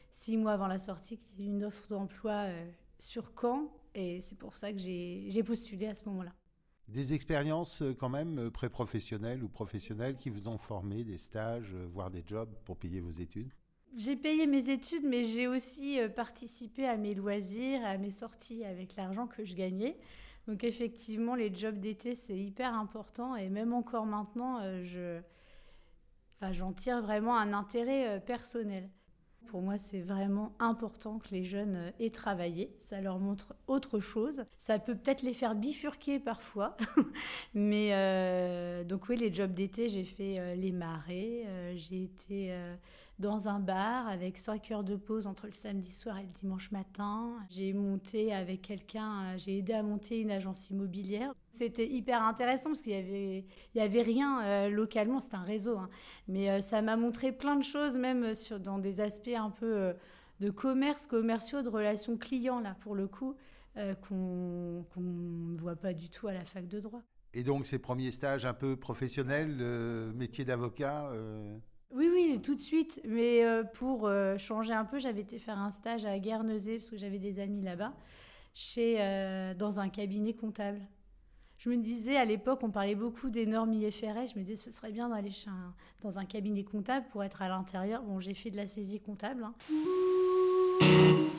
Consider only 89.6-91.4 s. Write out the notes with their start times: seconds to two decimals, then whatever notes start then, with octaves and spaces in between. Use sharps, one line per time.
89.69 D#4
89.86 F#4
90.81 D#3 F#3
91.18 D#4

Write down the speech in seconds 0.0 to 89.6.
six mois avant la sortie, qu'il y a eu une offre d'emploi sur Caen. Et c'est pour ça que j'ai postulé à ce moment-là. Des expériences euh, quand même euh, pré-professionnelles ou professionnelles qui vous ont formé, des stages, euh, voire des jobs pour payer vos études? J'ai payé mes études, mais j'ai aussi participé à mes loisirs, à mes sorties avec l'argent que je gagnais. Donc effectivement, les jobs d'été, c'est hyper important. Et même encore maintenant, je... enfin, j'en tire vraiment un intérêt personnel. Pour moi, c'est vraiment important que les jeunes euh, aient travaillé. Ça leur montre autre chose. Ça peut peut-être les faire bifurquer parfois. Mais euh, donc oui, les jobs d'été, j'ai fait euh, les marées. j'ai été dans un bar avec 5 heures de pause entre le samedi soir et le dimanche matin. J'ai monté avec quelqu'un, j'ai aidé à monter une agence immobilière. C'était hyper intéressant parce qu'il y avait, avait rien euh, localement, c'est un réseau. Hein. Mais euh, ça m'a montré plein de choses, même sur, dans des aspects un peu euh, de commerce, commerciaux, de relations clients, là, pour le coup, qu'on ne voit pas du tout à la fac de droit. Et donc, ces premiers stages un peu professionnels, métier d'avocat oui, oui, tout de suite. Mais euh, pour euh, changer un peu, j'avais été faire un stage à Guernesey, parce que j'avais des amis là-bas, chez, euh, dans un cabinet comptable. Je me disais, à l'époque, on parlait beaucoup des normes IFRS. Je me disais, ce serait bien d'aller dans un cabinet comptable pour être à l'intérieur. Bon, j'ai fait de la saisie comptable, hein.